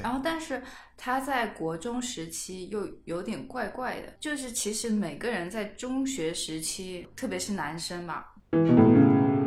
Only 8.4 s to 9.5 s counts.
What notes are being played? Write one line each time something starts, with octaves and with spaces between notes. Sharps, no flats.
E3
B2
A2
B2
C#3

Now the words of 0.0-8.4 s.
然后，但是他在国中时期又有点怪怪的，就是其实每个人在中学时期，特别是男生嘛，